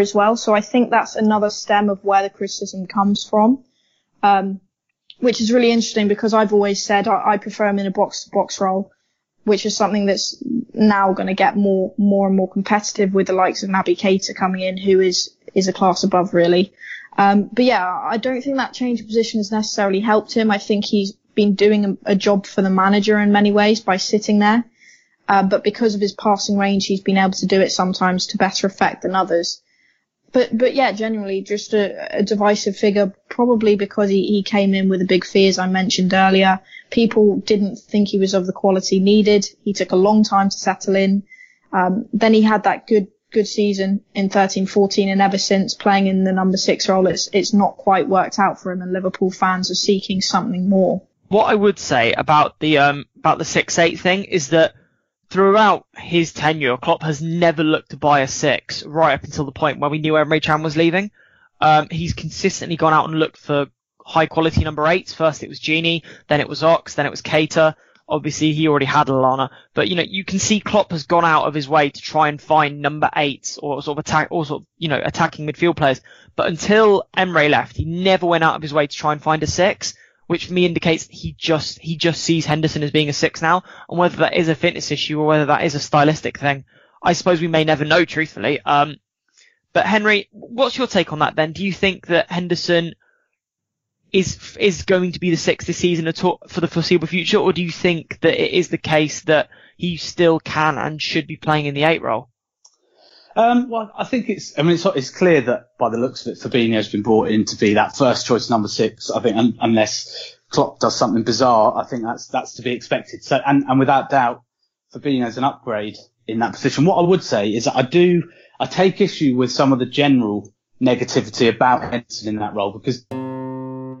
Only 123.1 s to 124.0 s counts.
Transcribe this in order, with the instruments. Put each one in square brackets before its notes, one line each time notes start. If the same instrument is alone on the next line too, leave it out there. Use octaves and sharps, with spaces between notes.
[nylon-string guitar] C3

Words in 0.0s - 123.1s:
as well. So I think that's another stem of where the criticism comes from. Um, which is really interesting because I've always said I, I prefer him in a box to box role, which is something that's now going to get more, more and more competitive with the likes of Naby Keita coming in, who is, is a class above really. Um, but yeah, I don't think that change of position has necessarily helped him. I think he's been doing a, a job for the manager in many ways by sitting there. Uh, but because of his passing range, he's been able to do it sometimes to better effect than others. But, but yeah, generally just a, a divisive figure, probably because he, he came in with the big fears I mentioned earlier. People didn't think he was of the quality needed. He took a long time to settle in. Um, then he had that good good season in 13-14 and ever since playing in the number six role it's it's not quite worked out for him and Liverpool fans are seeking something more. What I would say about the um about the six eight thing is that throughout his tenure, Klopp has never looked to buy a six right up until the point where we knew Emre Can was leaving. Um, he's consistently gone out and looked for high quality number eights. First it was Gini, then it was Ox, then it was Keita. Obviously he already had Lallana, but you know, you can see Klopp has gone out of his way to try and find number eights or sort of attack, or sort of, you know, attacking midfield players. But until Emre left, he never went out of his way to try and find a six which for me indicates he just he just sees Henderson as being a six now, and whether that is a fitness issue or whether that is a stylistic thing, I suppose we may never know, truthfully. Um, but Henry, what's your take on that then? Do you think that Henderson is is going to be the six this season at all for the foreseeable future, or do you think that it is the case that he still can and should be playing in the eight role? Um, well, I think it's, I mean, it's, it's, clear that by the looks of it, Fabinho's been brought in to be that first choice number six. I think un, unless Klopp does something bizarre, I think that's, that's to be expected. So, and, and without doubt, Fabinho's an upgrade in that position. What I would say is that I do, I take issue with some of the general negativity about Henderson in that role because